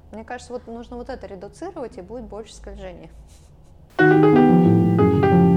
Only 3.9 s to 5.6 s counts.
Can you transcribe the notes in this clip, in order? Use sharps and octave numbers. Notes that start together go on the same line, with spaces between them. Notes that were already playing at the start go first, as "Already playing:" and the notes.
D#3 F#4
D#3 G4
G#4
B3 G4
F3
A2
A2
F#2 G#4
C#3
G4
F3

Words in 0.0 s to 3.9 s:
Мне кажется, вот нужно вот это редуцировать, и будет больше скольжения.